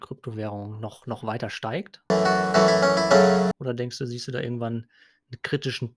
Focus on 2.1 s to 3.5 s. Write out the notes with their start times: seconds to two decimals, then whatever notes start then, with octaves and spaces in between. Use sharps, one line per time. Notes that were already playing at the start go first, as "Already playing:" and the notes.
Already playing: F#2 E3 A3
2.25 F#4
2.54 F#2 E3 A3 F#4
2.68 E4
2.83 C#4
2.97 E4
3.11 F#2 C#3 F#3 A3 C#4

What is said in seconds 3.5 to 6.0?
Oder denkst du, siehst du da irgendwann einen kritischen